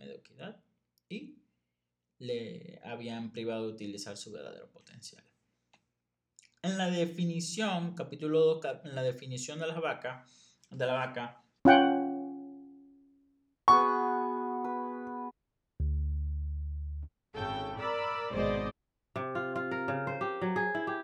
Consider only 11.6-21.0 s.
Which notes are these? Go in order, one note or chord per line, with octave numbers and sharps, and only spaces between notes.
C#4 F4 F#5 G5
B3 F#4 G#4 C#6
B4
D2
G#1 C#3 A4 G5
A#4 D5 B5 E6
G#1 B2 G#3 C5 D5 D#5
C3
F4
F4
A#4
C#3
C5
G4
F#3
G#4
E4
G4